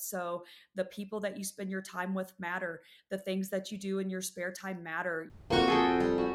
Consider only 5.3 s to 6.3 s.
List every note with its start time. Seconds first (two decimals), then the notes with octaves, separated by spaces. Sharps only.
5.50 F2 A#3 C4 F#4 C#6
5.68 F2 G#4 A4 G5
6.00 G3
6.18 F#4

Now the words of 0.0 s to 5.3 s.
So the people that you spend your time with matter. The things that you do in your spare time matter.